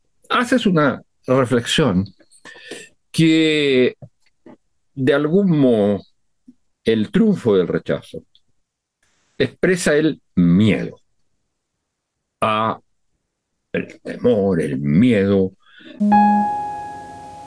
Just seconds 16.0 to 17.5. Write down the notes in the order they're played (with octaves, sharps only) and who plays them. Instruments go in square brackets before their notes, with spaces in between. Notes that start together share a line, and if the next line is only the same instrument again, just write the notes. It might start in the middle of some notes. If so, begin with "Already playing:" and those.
Already playing: [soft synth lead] G#3
[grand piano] G#5